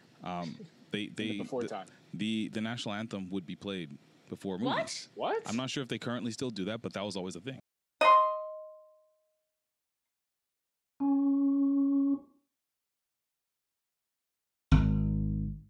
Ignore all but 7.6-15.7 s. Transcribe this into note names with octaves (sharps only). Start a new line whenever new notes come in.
D#5 C6
C#4
G#1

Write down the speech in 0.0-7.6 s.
Um, they they before the, time. the the national anthem would be played before What? movies. What? I'm not sure if they currently still do that, but that was always a thing.